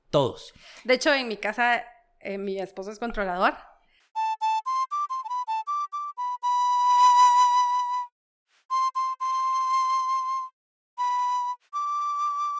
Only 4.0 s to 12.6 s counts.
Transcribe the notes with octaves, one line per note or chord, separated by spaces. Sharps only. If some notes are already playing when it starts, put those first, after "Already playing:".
A5
A5
C6
D6
C6
A5
B5
A5
D6
D6
B5
B5
C6
C6
C6
B5
D6